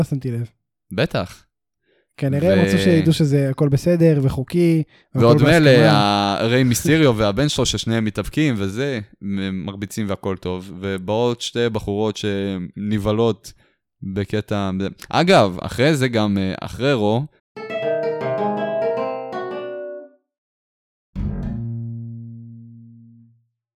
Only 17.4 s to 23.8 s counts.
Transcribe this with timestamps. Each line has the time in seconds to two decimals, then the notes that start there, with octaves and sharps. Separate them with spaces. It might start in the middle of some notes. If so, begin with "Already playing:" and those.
17.56 A4
17.70 E5
17.82 D#3
18.03 A#4
18.21 C3
18.38 G#3
18.57 E4
18.82 A#4
18.97 C4
19.32 F#4
19.51 D4
21.16 F#1 D2
21.43 A#2